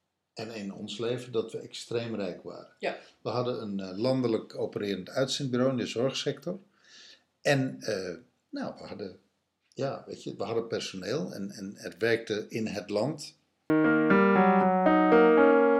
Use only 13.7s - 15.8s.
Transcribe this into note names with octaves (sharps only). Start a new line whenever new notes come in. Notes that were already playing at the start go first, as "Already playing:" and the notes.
Already playing: D#3
A#3
G3
F#3
F#3
D#4
A#3
C#4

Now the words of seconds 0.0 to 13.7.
en in ons leven dat we extreem rijk waren. Ja. We hadden een eh, landelijk opererend uitzendbureau in de zorgsector. En nou, we hadden, ja, weet je, we hadden personeel en, en het werkte in het land.